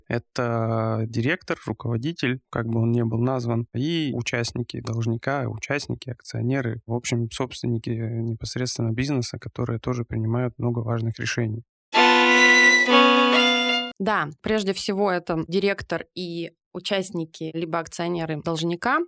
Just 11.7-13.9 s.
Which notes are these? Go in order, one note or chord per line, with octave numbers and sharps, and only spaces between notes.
B3 F4 A5
B6
B3 C#4
F5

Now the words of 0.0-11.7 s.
Это директор, руководитель, как бы он ни был назван, и участники должника, участники, акционеры, в общем, собственники непосредственно бизнеса, которые тоже принимают много важных решений.